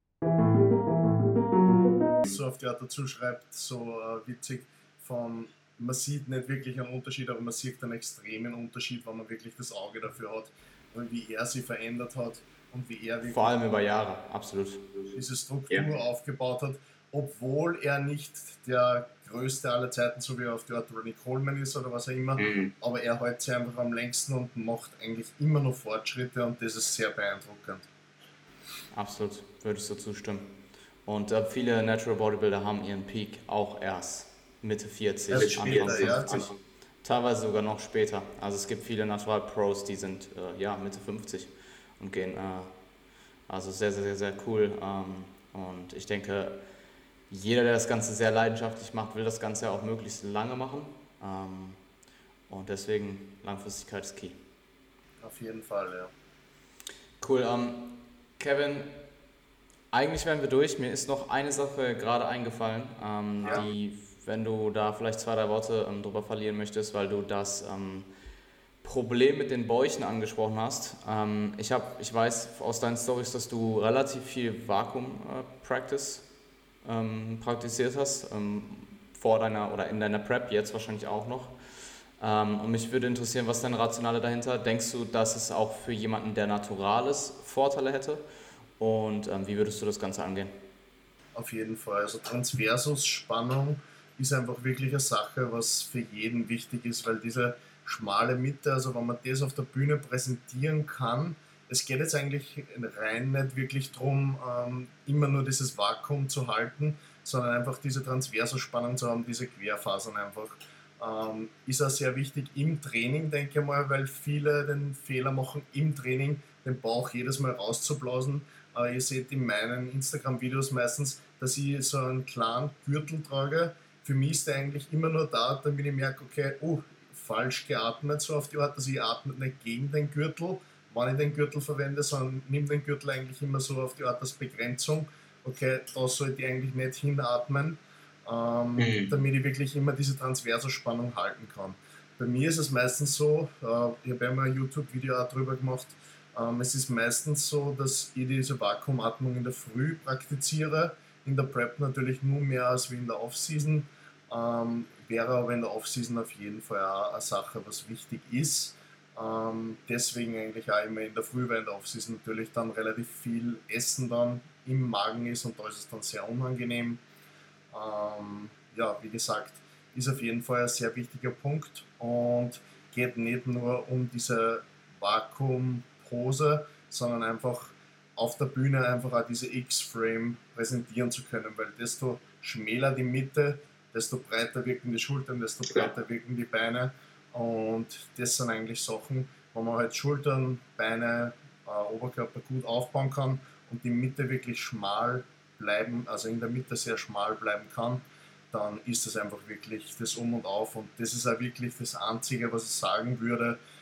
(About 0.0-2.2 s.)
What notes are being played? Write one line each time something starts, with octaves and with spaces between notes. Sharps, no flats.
E3
A2
G3
A#3
E3
A2
G3
A#3
F#3
A#2
B3
D#4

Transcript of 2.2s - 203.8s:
so auf die Art dazu schreibt, so äh, witzig, von man sieht nicht wirklich einen Unterschied, aber man sieht einen extremen Unterschied, wenn man wirklich das Auge dafür hat, wie er sich verändert hat und wie er vor allem über Jahre, absolut diese Struktur ja. aufgebaut hat, obwohl er nicht der größte aller Zeiten, so wie er auf der Art Ronnie Coleman ist oder was auch immer, mhm. aber er hält sich einfach am längsten und macht eigentlich immer noch Fortschritte und das ist sehr beeindruckend. Absolut, würde ich so zustimmen. Und äh, viele Natural Bodybuilder haben ihren Peak auch erst Mitte 40, Anfang 50. Ja. Teilweise sogar noch später. Also es gibt viele Natural Pros, die sind äh, ja, Mitte 50 und gehen. Äh, also sehr, sehr, sehr cool. Ähm, und ich denke, jeder, der das Ganze sehr leidenschaftlich macht, will das Ganze auch möglichst lange machen. Ähm, und deswegen Langfristigkeit ist key. Auf jeden Fall, ja. Cool. Ähm, Kevin, eigentlich wären wir durch. Mir ist noch eine Sache gerade eingefallen, ähm, ja. die wenn du da vielleicht zwei, drei Worte ähm, drüber verlieren möchtest, weil du das ähm, Problem mit den Bäuchen angesprochen hast. Ähm, ich, hab, ich weiß aus deinen Stories, dass du relativ viel Vakuum-Practice äh, ähm, praktiziert hast, ähm, vor deiner oder in deiner Prep, jetzt wahrscheinlich auch noch. Ähm, und mich würde interessieren, was deine Rationale dahinter? Denkst du, dass es auch für jemanden, der Naturales Vorteile hätte? Und wie würdest du das Ganze angehen? Auf jeden Fall. Also Transversusspannung ist einfach wirklich eine Sache, was für jeden wichtig ist, weil diese schmale Mitte, also wenn man das auf der Bühne präsentieren kann, es geht jetzt eigentlich rein nicht wirklich darum, ähm, immer nur dieses Vakuum zu halten, sondern einfach diese Transversospannung zu haben, diese Querfasern einfach. Ähm, ist auch sehr wichtig im Training, denke ich mal, weil viele den Fehler machen, im Training den Bauch jedes Mal rauszublasen. Äh, ihr seht in meinen Instagram-Videos meistens, dass ich so einen klaren Gürtel trage, für mich ist der eigentlich immer nur da, damit ich merke, okay, oh, falsch geatmet, so auf die Art, dass ich atme nicht gegen den Gürtel, wann ich den Gürtel verwende, sondern nehme den Gürtel eigentlich immer so auf die Art als Begrenzung, okay, da sollte ich eigentlich nicht hinatmen, ähm, mhm. damit ich wirklich immer diese Transversospannung halten kann. Bei mir ist es meistens so, äh, ich habe einmal ein YouTube-Video darüber gemacht, ähm, es ist meistens so, dass ich diese Vakuumatmung in der Früh praktiziere, in der Prep natürlich nur mehr als wie in der Offseason. Ähm, wäre aber in der Offseason auf jeden Fall auch eine Sache, was wichtig ist. Ähm, deswegen eigentlich auch immer in der Früh, weil in der Offseason natürlich dann relativ viel Essen dann im Magen ist und da ist es dann sehr unangenehm. Ähm, ja, wie gesagt, ist auf jeden Fall ein sehr wichtiger Punkt und geht nicht nur um diese Vakuumpose, sondern einfach auf der Bühne einfach auch diese X-Frame präsentieren zu können, weil desto schmäler die Mitte, desto breiter wirken die Schultern, desto breiter wirken die Beine. Und das sind eigentlich Sachen, wo man halt Schultern, Beine, äh, Oberkörper gut aufbauen kann und die Mitte wirklich schmal bleiben, also in der Mitte sehr schmal bleiben kann, dann ist das einfach wirklich das Um und Auf. Und das ist auch wirklich das Einzige, was ich sagen würde,